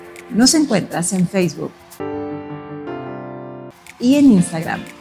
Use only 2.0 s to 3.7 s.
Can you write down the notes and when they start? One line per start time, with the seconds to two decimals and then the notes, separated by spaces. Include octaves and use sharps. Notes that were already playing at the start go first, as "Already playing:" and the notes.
Already playing: G2 D3 G3 G4 A4
2.12 G2
2.31 D3
2.50 D3
2.69 D3
2.87 C3 F4
3.06 G3